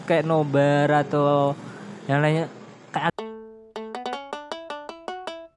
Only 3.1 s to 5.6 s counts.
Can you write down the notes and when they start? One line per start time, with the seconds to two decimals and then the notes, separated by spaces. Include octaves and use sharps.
3.19 A3
3.76 A3
3.95 B3
4.06 B3
4.13 C#4
4.33 D4
4.52 E4
4.70 D4
4.89 E4
5.08 F#4
5.27 E4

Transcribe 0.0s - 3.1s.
kayak nobar atau yang lainnya kayak